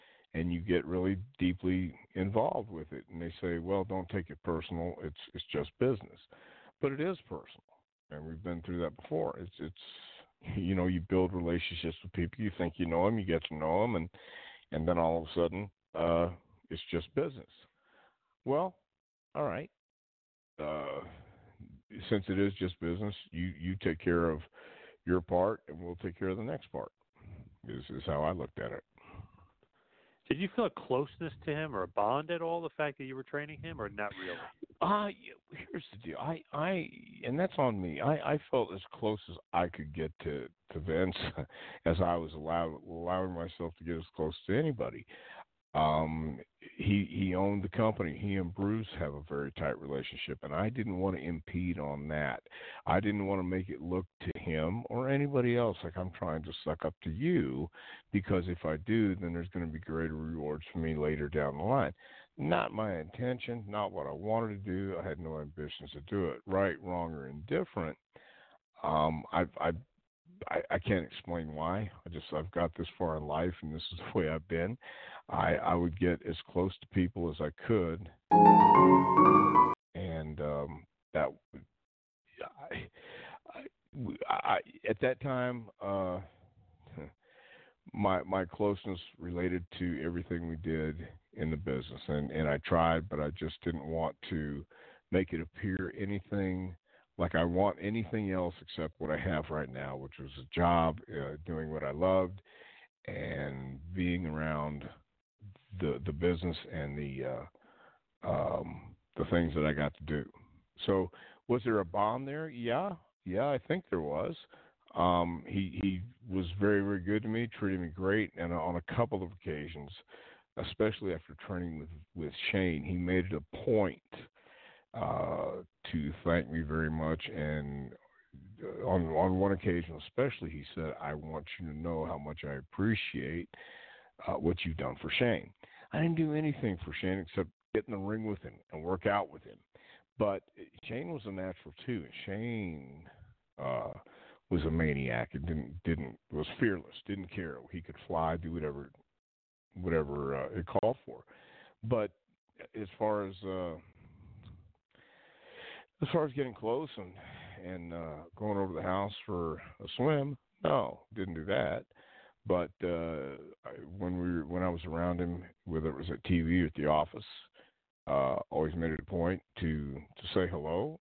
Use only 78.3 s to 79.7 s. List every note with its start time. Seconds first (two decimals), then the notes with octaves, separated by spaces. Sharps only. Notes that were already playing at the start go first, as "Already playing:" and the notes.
78.31 G#2 F3 G#3 G#5
78.46 A5
78.60 A#5
78.75 F#2 C#3 F#3 C6
79.17 G#2 D#3 F#3 C#6
79.25 D6
79.35 C#6
79.55 B5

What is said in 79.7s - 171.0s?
and um, that I, I, I at that time uh, my my closeness related to everything we did in the business, and and I tried, but I just didn't want to make it appear anything like I want anything else except what I have right now, which was a job, uh, doing what I loved, and being around the the business and the uh, um, the things that I got to do. So, was there a bond there? Yeah, yeah, I think there was. Um, he he was very very good to me, treated me great, and on a couple of occasions, especially after training with with Shane, he made it a point uh, to thank me very much. And on on one occasion, especially, he said, "I want you to know how much I appreciate uh, what you've done for Shane." I didn't do anything for Shane except get in the ring with him and work out with him. But Shane was a natural too. And Shane uh, was a maniac and didn't didn't was fearless, didn't care. He could fly, do whatever whatever uh, it called for. But as far as uh, as far as getting close and and uh, going over to the house for a swim, no, didn't do that. But uh, when we were, when I was around him, whether it was at TV or at the office, uh, always made it a point to to say hello.